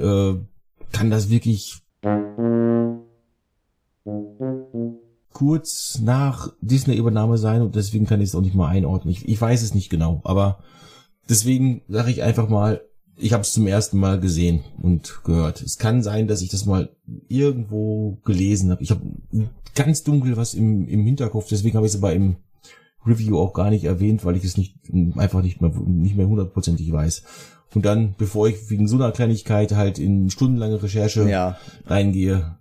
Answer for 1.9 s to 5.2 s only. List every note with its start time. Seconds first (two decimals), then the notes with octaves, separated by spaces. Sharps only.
2.04 G#2
2.38 A#2
4.06 G#2
4.40 C3
4.74 A#2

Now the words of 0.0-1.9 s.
äh, kann das wirklich